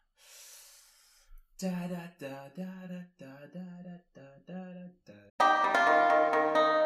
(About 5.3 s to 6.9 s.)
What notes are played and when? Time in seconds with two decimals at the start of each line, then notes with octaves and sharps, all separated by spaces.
5.40 D#4 G4
5.64 G3
5.75 F4
5.87 D#3
6.10 D#3
6.33 D#3
6.55 D#4